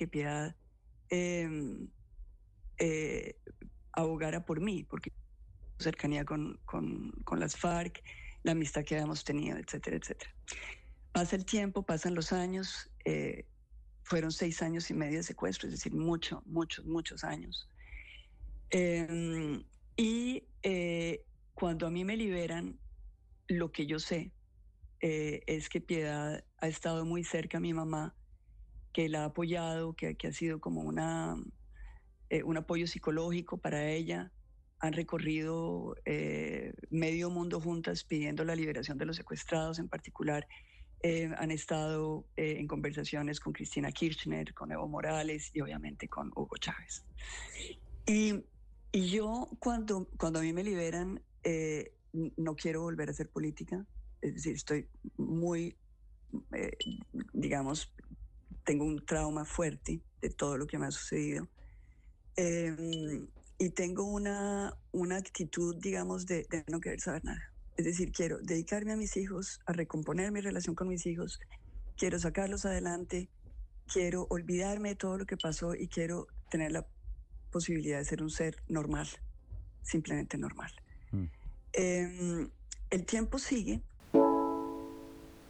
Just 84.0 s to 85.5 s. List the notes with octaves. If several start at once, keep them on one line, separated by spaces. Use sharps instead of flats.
C#4 E4 A4